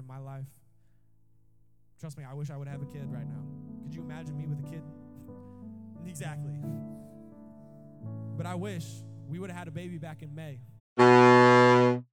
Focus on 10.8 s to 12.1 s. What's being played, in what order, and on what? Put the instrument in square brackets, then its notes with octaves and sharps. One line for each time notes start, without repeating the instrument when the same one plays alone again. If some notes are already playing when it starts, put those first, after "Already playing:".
[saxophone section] B2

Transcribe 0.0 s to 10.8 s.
in my life. Trust me, I wish I would have a kid right now. Could you imagine me with a kid? Exactly. But I wish we would have had a baby back in May